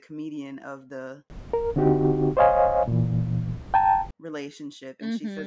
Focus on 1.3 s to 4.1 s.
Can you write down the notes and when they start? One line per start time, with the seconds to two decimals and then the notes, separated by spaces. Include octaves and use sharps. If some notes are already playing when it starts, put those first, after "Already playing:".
1.53 A#4
1.76 D3 C4 D#4 F#4 G4
2.37 C5 C#5 D#5 F5 G#5
2.88 A#2 E3
3.74 G5 A5 A#5